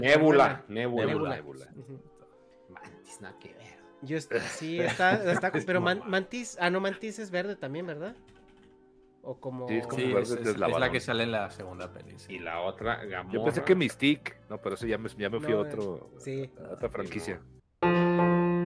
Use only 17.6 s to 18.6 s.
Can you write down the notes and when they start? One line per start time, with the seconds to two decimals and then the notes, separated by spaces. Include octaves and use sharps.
17.83 F3
18.19 F3